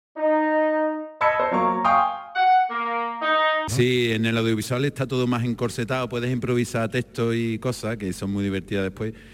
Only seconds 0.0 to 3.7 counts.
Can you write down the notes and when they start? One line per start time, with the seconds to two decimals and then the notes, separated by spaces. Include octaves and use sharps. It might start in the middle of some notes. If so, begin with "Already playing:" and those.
0.16 D#4
1.21 D#5 A5 B5 E6 G#6 C#7
1.40 C5
1.51 F#3 A#3 F5 C#6
1.85 F5 G5 G#5 C6 C#6 D#6
2.36 F#5
2.70 A#3
3.22 D#4